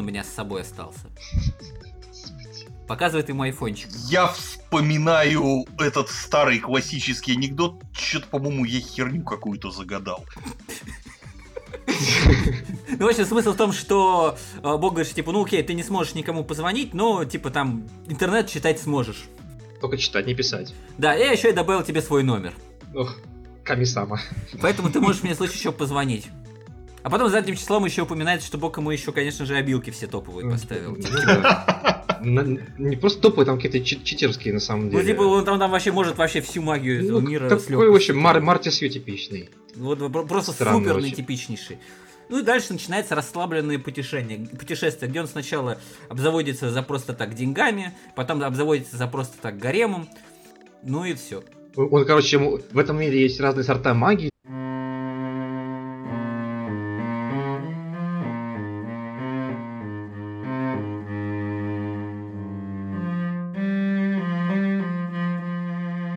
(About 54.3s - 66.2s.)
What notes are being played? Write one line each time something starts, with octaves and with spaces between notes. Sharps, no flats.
C3
A#2
G#2
A#2
C#3
E3
F3
A#2
G#2
A#2
C3
A#2
G#2
G#2
C3
G#2
G#2
G2
F3
G3
F3
G3
F3
F3
F3